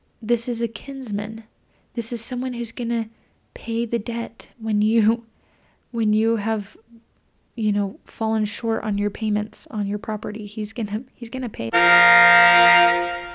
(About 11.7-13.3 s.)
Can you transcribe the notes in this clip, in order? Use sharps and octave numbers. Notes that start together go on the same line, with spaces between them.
F3 A#4 F5